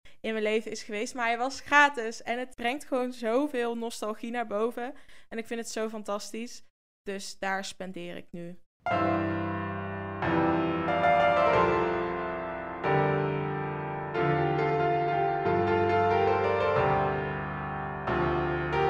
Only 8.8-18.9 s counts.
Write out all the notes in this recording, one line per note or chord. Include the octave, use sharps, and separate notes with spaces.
F5
G2 E3 G3 C5 E5
F2 C3 E3 G3
D5 F5
D5 F5
D5 F5
C5 E5
A#4
C2 C3 F3 A4 C5
F2 D3 G3 G4 A#4
E2 D3 F3 F4 A4
G4
F4 A4
F4
F4
G4
G2 F3 F4 A4
F4 A4
F4 A4
G4 A#4
A4 C5
A#4 D5
A4 C5
D2 C3 G3 G4
D2 C3 F3
G4 A#4